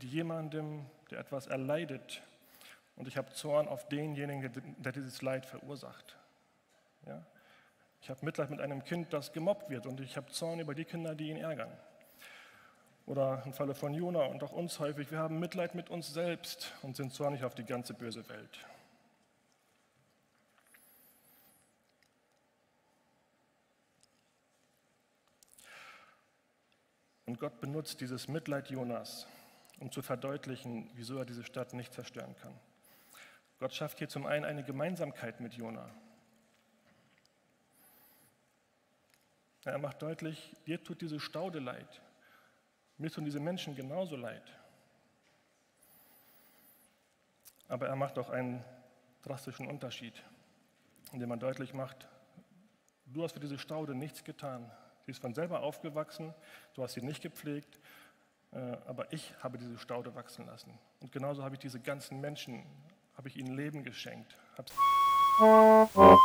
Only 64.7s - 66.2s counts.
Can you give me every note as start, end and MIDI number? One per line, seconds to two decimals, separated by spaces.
64.78 65.68 85
65.41 65.83 57
65.97 66.13 42
65.97 66.13 55
65.97 66.22 84